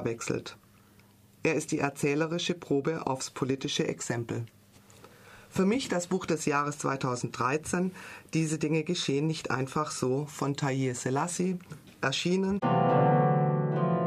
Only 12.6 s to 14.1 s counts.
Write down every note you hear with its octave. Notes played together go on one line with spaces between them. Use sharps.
E2 C3 E3 F#3 A3 F5
B2 D3 E3 F#3
E3 F3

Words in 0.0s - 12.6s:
wechselt. Er ist die erzählerische Probe aufs politische Exempel. Für mich das Buch des Jahres 2013, Diese Dinge geschehen nicht einfach so von Tahir Selassie, erschienen